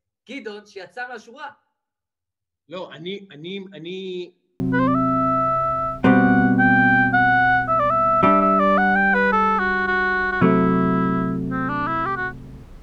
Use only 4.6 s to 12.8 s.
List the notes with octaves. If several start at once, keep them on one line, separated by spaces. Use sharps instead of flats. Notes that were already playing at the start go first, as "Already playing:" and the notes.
Already playing: C3 F#3 C4
B4
C5
D5
E5
B2 G3 C4 G4 F#5
G5
F#5
E5
D5
E5
G3 D4 G4 E5
E5
D5
F#5
G5
B4
A4
F#4
F#4
F#4
C3 F#3 A3 E4
C4
D4
E4
G4
F#4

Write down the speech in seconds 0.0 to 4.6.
גדעון, שיצא מהשורה. לא, אני, אני, אני